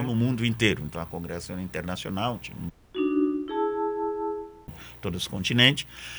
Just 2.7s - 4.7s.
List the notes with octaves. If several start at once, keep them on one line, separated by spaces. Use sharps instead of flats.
D4 D#4 F#4
E4 G#4 A5 E6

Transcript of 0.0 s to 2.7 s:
uhum. no mundo inteiro. Então a congregação internacional,